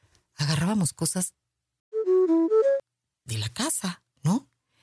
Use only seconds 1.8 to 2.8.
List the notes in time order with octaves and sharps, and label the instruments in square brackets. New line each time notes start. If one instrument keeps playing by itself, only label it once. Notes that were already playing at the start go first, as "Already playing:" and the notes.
[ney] A4
F#4
E4
A4
C#5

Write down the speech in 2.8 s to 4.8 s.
de la casa, ¿no?